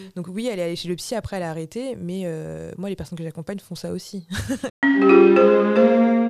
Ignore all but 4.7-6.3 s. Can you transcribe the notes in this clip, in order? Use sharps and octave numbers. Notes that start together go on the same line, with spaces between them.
C#4
G3
G4
F4 G#4
G#3 G#4 C5
A#3 G#4 C5